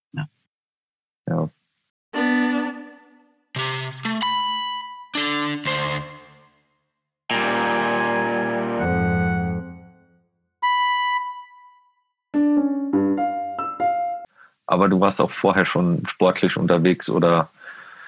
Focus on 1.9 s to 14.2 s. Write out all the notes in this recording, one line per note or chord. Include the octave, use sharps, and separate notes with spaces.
B3 D4
C3 G4
A3
B5
D4 A4
D2 C5
A#2 G3 G#5
F2 G#2 F#5
B5
D4
C#4
G2
F5
E6
F5